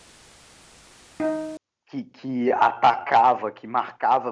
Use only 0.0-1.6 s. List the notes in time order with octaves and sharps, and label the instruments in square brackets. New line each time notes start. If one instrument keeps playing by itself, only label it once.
[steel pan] D#4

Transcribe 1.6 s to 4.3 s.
que, que, atacava, que marcava